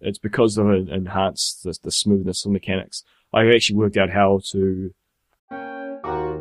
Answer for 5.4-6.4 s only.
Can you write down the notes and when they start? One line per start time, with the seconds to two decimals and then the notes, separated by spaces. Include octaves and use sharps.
5.51 A#3 C#4 G5
6.04 D#2 F4 F#4 G5 A#5 D6